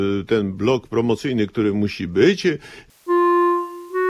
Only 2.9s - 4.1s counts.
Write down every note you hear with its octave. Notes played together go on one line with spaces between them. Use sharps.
F4
F#4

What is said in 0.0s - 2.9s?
y, ten blok promocyjny, który musi być, y,